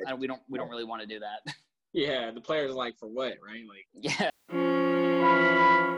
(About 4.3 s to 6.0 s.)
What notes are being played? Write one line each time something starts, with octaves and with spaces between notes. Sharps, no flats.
F3 C#4
E3 F5 B5